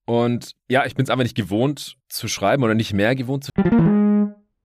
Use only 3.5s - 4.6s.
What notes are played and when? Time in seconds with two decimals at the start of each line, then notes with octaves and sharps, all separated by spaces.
3.58 G3
3.65 F3
3.72 A#3
3.79 E3
3.85 G#3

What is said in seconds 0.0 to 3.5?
Und ja, ich bin es einfach nicht gewohnt zu schreiben oder nicht mehr gewohnt zu